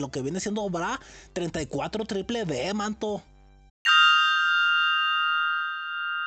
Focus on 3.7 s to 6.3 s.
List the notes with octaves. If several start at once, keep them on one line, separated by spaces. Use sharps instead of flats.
D#6 F6 G6 A#6 F7